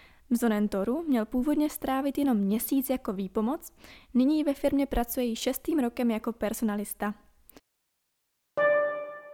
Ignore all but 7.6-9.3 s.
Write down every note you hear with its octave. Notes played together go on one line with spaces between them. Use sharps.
D5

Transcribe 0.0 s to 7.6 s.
V Zonentoru měl původně strávit jenom měsíc jako výpomoc, nyní ve firmě pracuje již šestým rokem jako personalista.